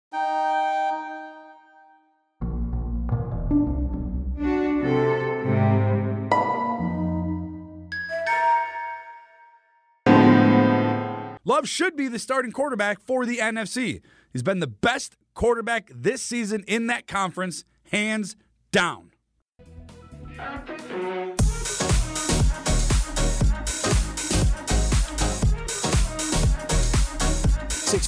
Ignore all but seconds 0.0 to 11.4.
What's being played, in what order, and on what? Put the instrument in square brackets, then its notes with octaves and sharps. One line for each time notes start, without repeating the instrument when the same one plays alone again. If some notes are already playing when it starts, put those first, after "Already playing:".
[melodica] D#4 G5
[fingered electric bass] A#1
A#1
A#2
E1
D4
C2
B1
[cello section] D4 F#4
C3 A4
G#2 C3 G3
[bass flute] A#3 [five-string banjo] B5
[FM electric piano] F2 [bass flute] D#4
[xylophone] G#6
[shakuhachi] E5
[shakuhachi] A#5 [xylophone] G6 A6 C#7
[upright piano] A2 D3 F3 G#3 B3 C4